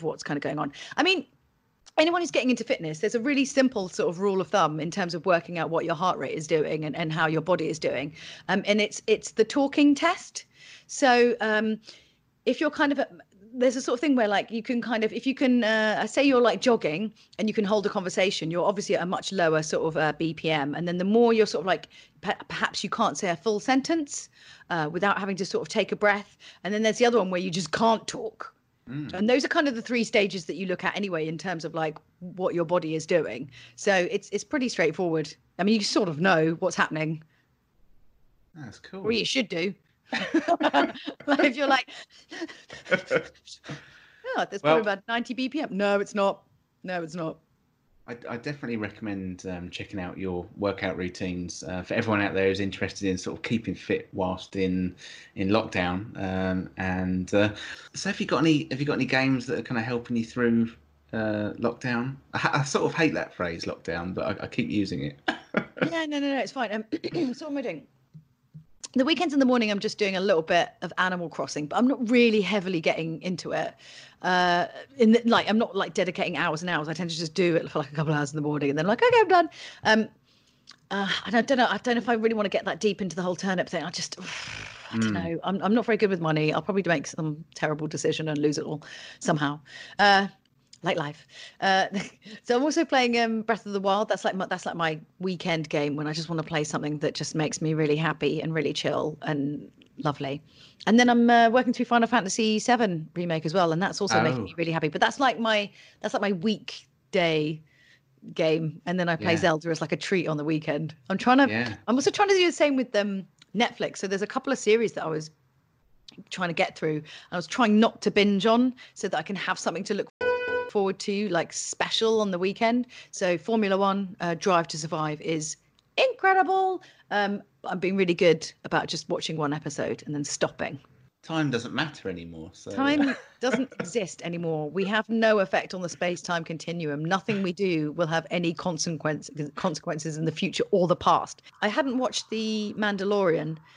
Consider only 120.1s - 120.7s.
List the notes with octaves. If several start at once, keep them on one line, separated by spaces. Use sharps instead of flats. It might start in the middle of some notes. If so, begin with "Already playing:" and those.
B4
B4